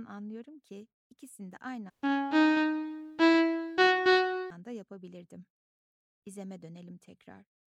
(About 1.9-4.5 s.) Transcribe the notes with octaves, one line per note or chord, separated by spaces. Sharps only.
C#4
D#4
E4
F#4
F#4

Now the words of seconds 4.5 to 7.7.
anda yapabilirdim. İzeme dönelim tekrar.